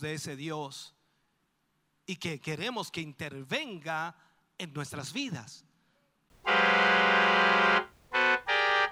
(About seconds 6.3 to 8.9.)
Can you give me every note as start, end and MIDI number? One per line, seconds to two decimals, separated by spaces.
6.46 7.77 54
6.46 7.77 56
6.46 7.77 67
6.46 7.77 71
6.46 7.77 72
6.46 7.77 77
8.13 8.34 59
8.13 8.34 66
8.13 8.34 69
8.13 8.34 71
8.13 8.34 72
8.48 8.85 67
8.48 8.85 68
8.48 8.85 70
8.48 8.85 74
8.48 8.85 79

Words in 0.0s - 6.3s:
de ese Dios y que queremos que intervenga en nuestras vidas.